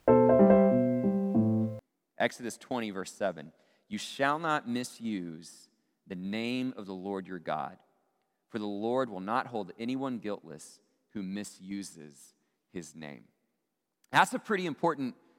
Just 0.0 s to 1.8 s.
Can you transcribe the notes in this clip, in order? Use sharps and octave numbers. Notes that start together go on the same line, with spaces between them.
B2 A4 C5
C5 E5
G3
C5 E5
B2
G3
A2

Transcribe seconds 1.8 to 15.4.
Exodus 20, verse 7. You shall not misuse the name of the Lord your God, for the Lord will not hold anyone guiltless who misuses his name. That's a pretty important